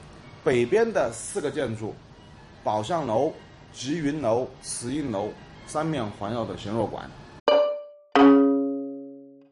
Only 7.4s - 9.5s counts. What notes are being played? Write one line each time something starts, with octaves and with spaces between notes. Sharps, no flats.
D5
C#3